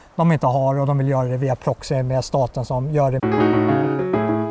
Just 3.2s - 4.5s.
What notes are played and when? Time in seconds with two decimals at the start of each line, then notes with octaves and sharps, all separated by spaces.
3.23 A2 F#4
3.32 G#4
3.38 A2 D#4 F#4
3.53 A2
3.68 C#3
3.83 C#3
3.99 F#3
4.13 A2 E4 G#4
4.29 A2